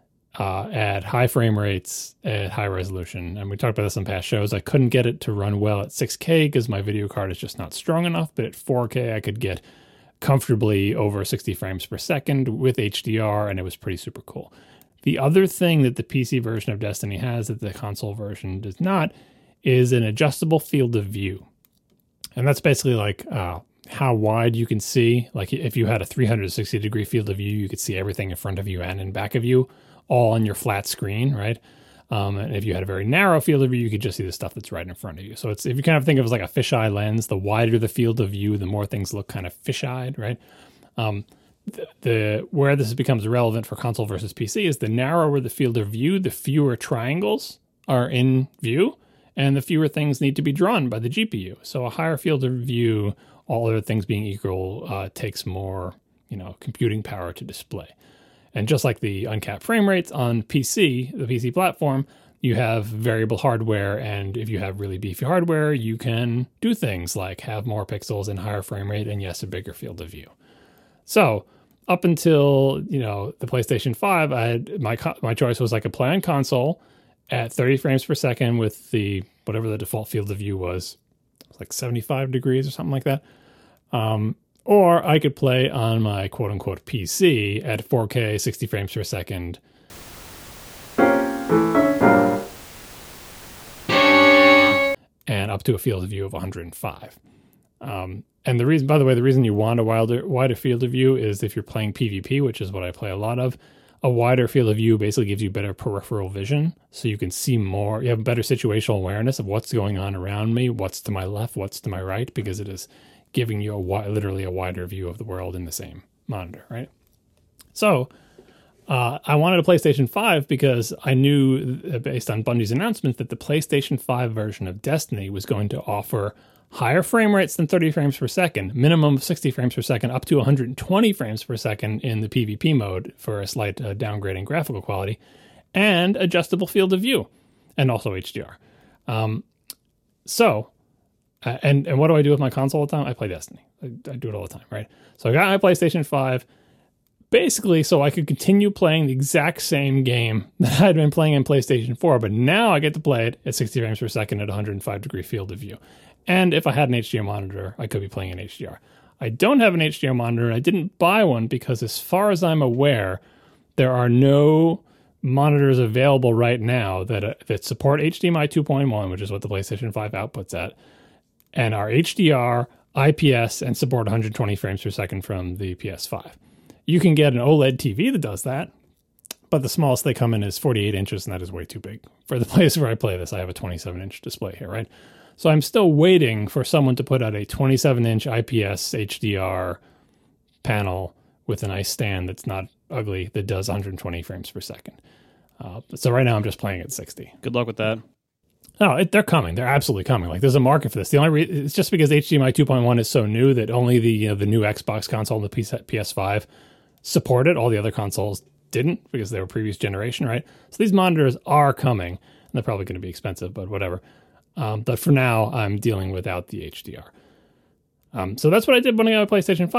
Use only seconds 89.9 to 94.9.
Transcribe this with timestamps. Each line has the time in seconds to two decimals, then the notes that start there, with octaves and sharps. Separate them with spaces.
90.98 A#3 C4 C#4 F4 G4 A#4
91.49 E3 A3
91.75 D3 C#4 E5
92.01 A#1 G2 F#3 G3 A#3 F5
93.89 C#4 D4 G4 C#5